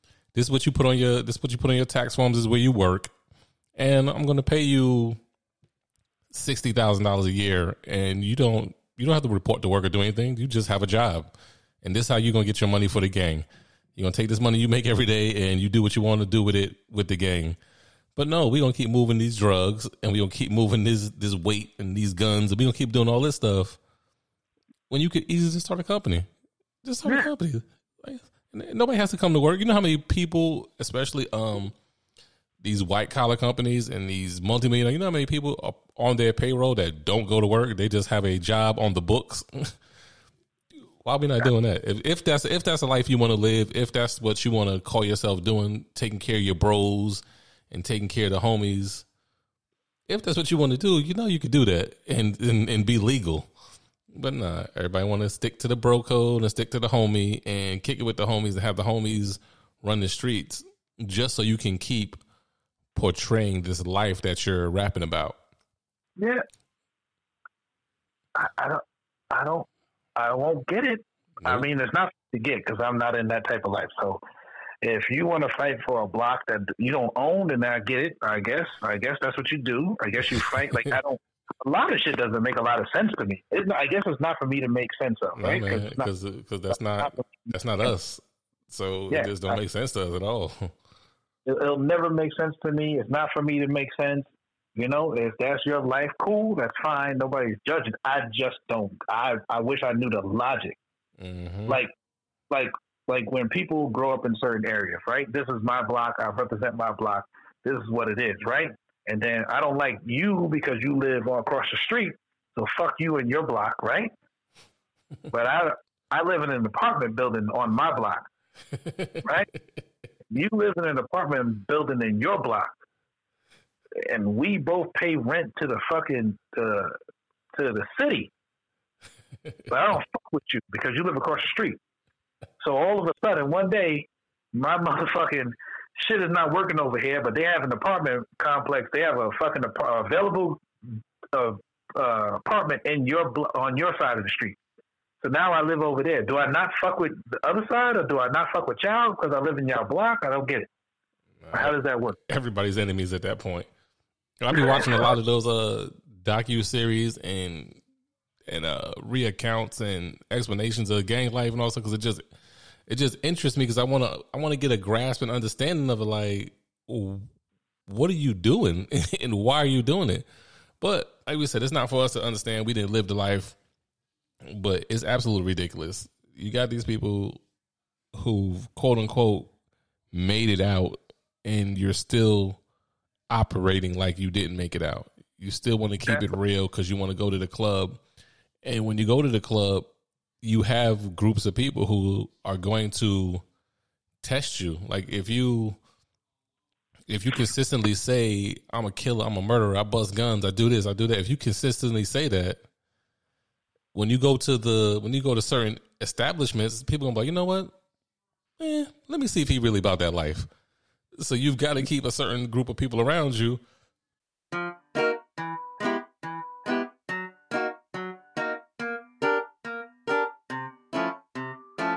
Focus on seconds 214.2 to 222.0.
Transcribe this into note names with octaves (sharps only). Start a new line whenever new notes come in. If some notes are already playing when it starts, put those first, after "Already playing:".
F3
A#3 D#4 F#4 A#4
E3
G#3 B3 E4 G4
E3
G#3 B3 E4 G4
F#3
A#3 D#4 F#4
F#3
A#3 D#4 F#4
A#3
D4 G4 A#4
A#3
D4 G4 A#4
C3
F3 A3 C#4 E4
C3
F3 A3 C#4 E4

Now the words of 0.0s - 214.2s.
This is what you put on your, this is what you put on your tax forms. This is where you work. And I'm going to pay you sixty thousand dollars a year, and you don't you don't have to report to work or do anything. You just have a job, and this is how you're gonna get your money for the gang. You're gonna take this money you make every day, and you do what you want to do with it with the gang. But no, we're gonna keep moving these drugs, and we're gonna keep moving this this weight and these guns, and we're gonna keep doing all this stuff. When you could easily just start a company, just start a company. Like, nobody has to come to work. You know how many people, especially um these white collar companies and these multi million, you know how many people are on their payroll that don't go to work? They just have a job on the books. Why are we not doing that? If, if that's if that's a life you want to live, if that's what you want to call yourself doing, taking care of your bros and taking care of the homies, if that's what you want to do, you know you could do that and and, and be legal. But nah, everybody want to stick to the bro code and stick to the homie and kick it with the homies and have the homies run the streets just so you can keep portraying this life that you're rapping about. Yeah, I, I don't, I don't, I won't get it. I mean, it's not to get because I'm not in that type of life. So, if you want to fight for a block that you don't own, then I get it. I guess, I guess that's what you do. I guess you fight. like I don't. A lot of shit doesn't make a lot of sense to me. It's not, I guess it's not for me to make sense of, right? Because because that's not, not that's not us. So yeah, it just don't I, make sense to us at all. It'll never make sense to me. It's not for me to make sense. You know, if that's your life, cool. That's fine. Nobody's judging. I just don't. I I wish I knew the logic. Mm-hmm. Like, like, like when people grow up in certain areas, right? This is my block. I represent my block. This is what it is, right? And then I don't like you because you live across the street. So fuck you and your block, right? but I I live in an apartment building on my block, right? you live in an apartment building in your block, and we both pay rent to the fucking uh, to the city. but I don't fuck with you because you live across the street. So all of a sudden, one day, my motherfucking shit is not working over here. But they have an apartment complex. They have a fucking available uh, uh, apartment in your on your side of the street. So now I live over there. Do I not fuck with the other side, or do I not fuck with y'all because I live in y'all block? I don't get it. How does that work? Everybody's enemies at that point. I've been watching a lot of those uh docu series and and uh reaccounts and explanations of gang life and also because it just it just interests me because I want to I want to get a grasp and understanding of it. Like, what are you doing and why are you doing it? But like we said, it's not for us to understand. We didn't live the life but it's absolutely ridiculous. You got these people who quote unquote made it out, and you're still operating like you didn't make it out. You still want to keep it real because you want to go to the club. And when you go to the club, you have groups of people who are going to test you. Like if you if you consistently say I'm a killer, I'm a murderer, I bust guns, I do this, I do that. If you consistently say that, when you go to the when you go to certain establishments, people gonna be like, you know what? Eh, let me see if he really about that life. So you've got to keep a certain group of people around you